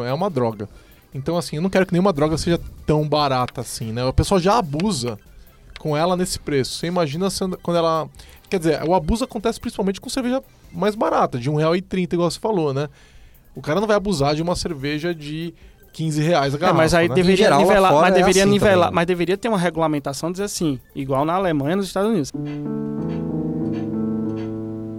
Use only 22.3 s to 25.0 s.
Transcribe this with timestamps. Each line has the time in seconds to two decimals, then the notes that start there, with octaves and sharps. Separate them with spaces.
22.34 D3
22.65 A3
22.98 E2
23.29 D#3
23.61 A2
23.93 A3
24.25 A2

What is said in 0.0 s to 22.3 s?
É uma droga. Então, assim, eu não quero que nenhuma droga seja tão barata assim, né? O pessoal já abusa com ela nesse preço. Você imagina sendo- quando ela. Quer dizer, o abuso acontece principalmente com cerveja mais barata, de R$1,30, igual você falou, né? O cara não vai abusar de uma cerveja de 15 reais a É, garrafa. mas aí né? deveria geral, nivelar, mas é deveria assim nivelar, também. mas deveria ter uma regulamentação dizer assim, igual na Alemanha, nos Estados Unidos.